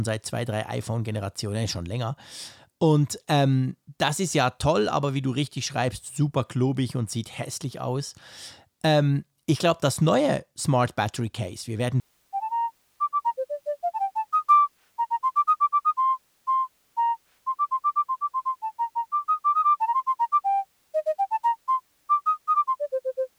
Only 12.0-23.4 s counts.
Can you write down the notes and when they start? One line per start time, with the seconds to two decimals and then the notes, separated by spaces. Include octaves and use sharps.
12.33 G5
12.41 A5
12.51 A#5
13.00 D6
13.13 D6
13.25 A#5
13.38 C5
13.50 D5
13.66 D5
13.83 F5
13.94 A5
14.00 G5
14.16 A5
14.33 D#6
14.49 D6
14.99 A#5
15.11 A#5
15.23 C6
15.36 D6
15.48 D#6
15.60 D6
15.73 D6
15.85 D#6
15.97 C6
16.47 C6
16.97 A#5
17.47 C6
17.59 D6
17.71 C6
17.84 D6
17.96 D6
18.09 C6
18.21 D6
18.34 C6
18.46 C6
18.62 A5
18.79 A#5
18.96 A#5
19.12 D6
19.28 D#6
19.45 D6
19.55 D#6
19.64 D6
19.80 A5
19.87 A#5
19.94 C6
20.07 C6
20.19 A#5
20.32 D6
20.44 G5
20.94 D#5
21.06 D#5
21.19 G5
21.31 A5
21.44 A#5
21.68 C6
22.10 D6
22.26 D#6
22.48 D#6
22.56 D6
22.67 C6
22.80 D5
22.92 C5
23.05 C5
23.17 C5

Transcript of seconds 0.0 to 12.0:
seit zwei, drei iPhone-Generationen, schon länger. Und ähm, das ist ja toll, aber wie du richtig schreibst, super klobig und sieht hässlich aus. Ähm, ich glaube, das neue Smart Battery Case, wir werden